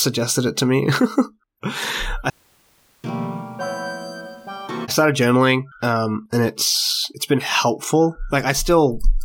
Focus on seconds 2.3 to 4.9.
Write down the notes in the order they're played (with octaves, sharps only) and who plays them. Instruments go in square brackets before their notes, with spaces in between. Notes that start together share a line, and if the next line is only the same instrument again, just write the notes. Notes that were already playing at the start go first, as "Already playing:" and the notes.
[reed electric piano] B2 D#3 F3 [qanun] G3 A3 A#3
[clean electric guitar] F3 B3 E4 [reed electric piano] C#5 F#5 [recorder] G6
[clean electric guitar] G3 [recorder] G5
[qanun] C3 A#3 F#4 [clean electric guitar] E3 F4 A4 [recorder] C#6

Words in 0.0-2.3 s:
suggested it to me. I